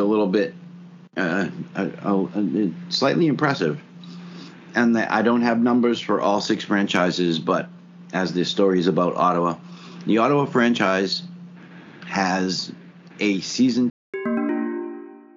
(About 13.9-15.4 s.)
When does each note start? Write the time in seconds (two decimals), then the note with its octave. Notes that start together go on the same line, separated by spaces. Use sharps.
14.14 G4
14.25 A#3
14.37 D4
14.49 F4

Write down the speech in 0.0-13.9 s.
little bit uh, slightly impressive, and I don't have numbers for all six franchises, but as this story is about Ottawa, the Ottawa franchise has a season